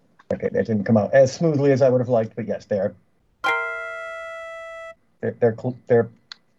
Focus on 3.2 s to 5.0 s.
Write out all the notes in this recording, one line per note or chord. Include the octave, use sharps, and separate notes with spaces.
A#4 E5 G5 C6 F6 C7